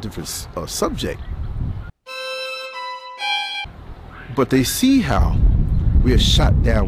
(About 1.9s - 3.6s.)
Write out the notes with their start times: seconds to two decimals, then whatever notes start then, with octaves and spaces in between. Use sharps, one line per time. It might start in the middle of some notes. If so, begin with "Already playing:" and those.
2.07 C5 E6
2.75 B5
3.18 G5 G#5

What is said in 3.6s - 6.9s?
But they see how we are shot down.